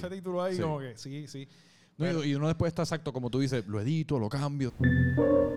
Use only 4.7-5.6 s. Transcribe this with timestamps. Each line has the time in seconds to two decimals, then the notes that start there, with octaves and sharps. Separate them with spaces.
4.79 F2 C3 F3 B3 A6
5.18 D4 A#4 C5 C#5